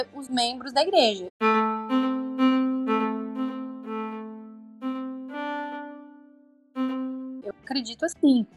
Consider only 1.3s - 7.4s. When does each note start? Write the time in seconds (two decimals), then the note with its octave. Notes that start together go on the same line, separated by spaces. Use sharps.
1.41 A3
1.89 C4
2.39 C4
2.87 A3
3.36 C4
3.85 A3
4.82 C4
5.30 D4
6.76 C4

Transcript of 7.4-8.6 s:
Eu acredito assim.